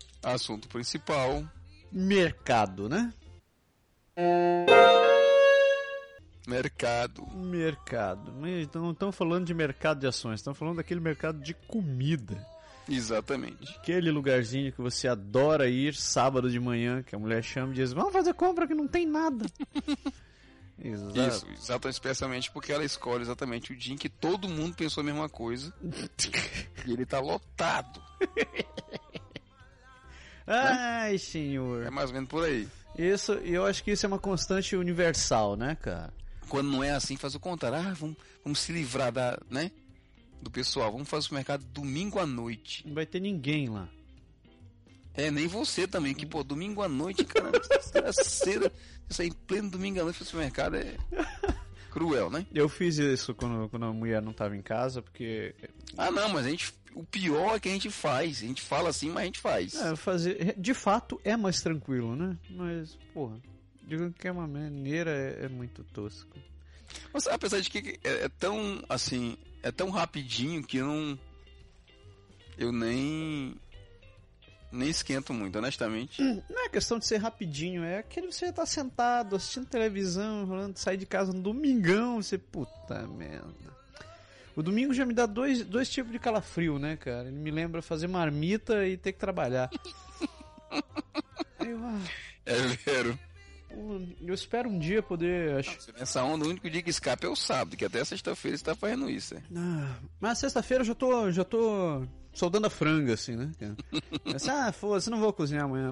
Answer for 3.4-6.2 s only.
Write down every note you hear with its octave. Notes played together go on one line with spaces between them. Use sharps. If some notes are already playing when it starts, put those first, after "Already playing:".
F3
G#4 A#4 C5 F5
C#5